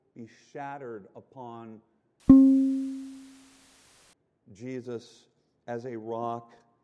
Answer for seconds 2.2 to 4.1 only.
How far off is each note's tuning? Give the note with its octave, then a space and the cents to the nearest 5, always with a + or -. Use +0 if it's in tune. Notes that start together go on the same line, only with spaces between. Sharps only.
C4 +40